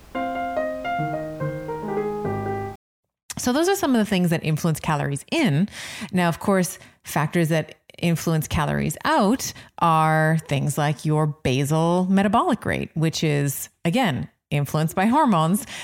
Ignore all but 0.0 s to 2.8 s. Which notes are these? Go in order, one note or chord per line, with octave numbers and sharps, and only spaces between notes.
C4 F5
F5
C4 D#5
F5
D#3
D#5
D#3 C5
A#4
G#3
G4
G#4
G#1 G4
G4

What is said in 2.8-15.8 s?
So, those are some of the things that influence calories in. Now, of course, factors that influence calories out are things like your basal metabolic rate, which is, again, influenced by hormones.